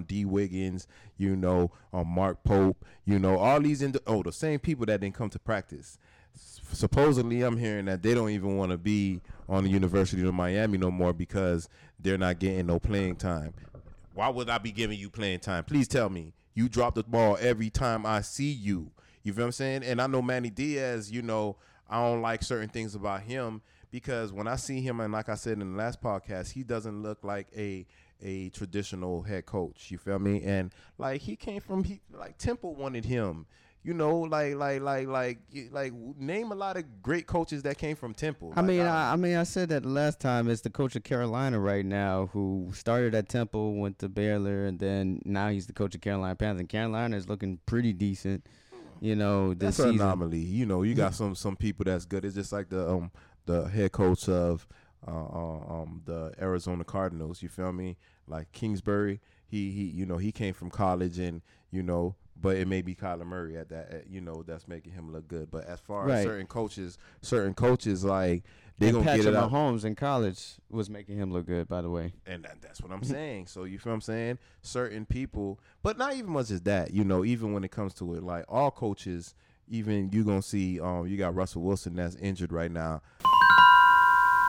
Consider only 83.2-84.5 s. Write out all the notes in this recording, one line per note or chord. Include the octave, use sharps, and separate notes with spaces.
C6
B5
G6
F6
B5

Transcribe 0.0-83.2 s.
Dee Wiggins, you know, um, Mark Pope, you know, all these in the oh the same people that didn't come to practice. Supposedly, I'm hearing that they don't even want to be on the University of Miami no more because they're not getting no playing time. Why would I be giving you playing time? Please tell me. You drop the ball every time I see you. You feel what I'm saying? And I know Manny Diaz, you know, I don't like certain things about him because when I see him, and like I said in the last podcast, he doesn't look like a a traditional head coach. You feel me? And like he came from he like Temple wanted him. You know, like like like like like name a lot of great coaches that came from Temple. I Like, mean, I, I mean, I said that the last time. It's the coach of Carolina right now, who started at Temple, went to Baylor, and then now he's the coach of Carolina Panthers. And Carolina is looking pretty decent. You know, this that's an anomaly. You know, you got some some people that's good. It's just like the um the head coach of uh, uh, um the Arizona Cardinals. You feel me? Like Kingsbury, he he you know he came from college and you know. But it may be Kyler Murray at that, at, you know, that's making him look good. But as far Right. as certain coaches, certain coaches like they And gonna Patrick get it out. Mahomes in college was making him look good. By the way, And that, that's what I'm saying. So you feel what I'm saying? Certain people, but not even much as that. You know, even when it comes to it, like all coaches, even you gonna see, um, you got Russell Wilson that's injured right now.